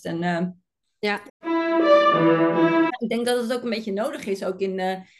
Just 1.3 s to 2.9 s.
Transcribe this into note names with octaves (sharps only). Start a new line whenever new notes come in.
E4
D5
E3
E4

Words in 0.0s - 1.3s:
En ja.